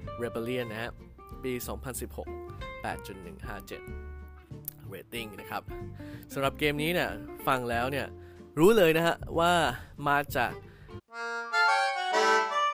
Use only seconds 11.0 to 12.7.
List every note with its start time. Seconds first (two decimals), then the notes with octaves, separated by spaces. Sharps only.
11.11 A#3
11.53 A4 F5
11.68 C#5 G5
11.96 F#4
12.13 G3 A3 E4
12.51 D5